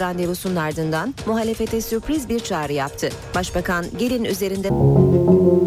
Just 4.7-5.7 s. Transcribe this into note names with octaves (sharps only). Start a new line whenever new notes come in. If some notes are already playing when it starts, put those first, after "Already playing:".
Already playing: C#2
C#3
F#2
F3
F#2
F3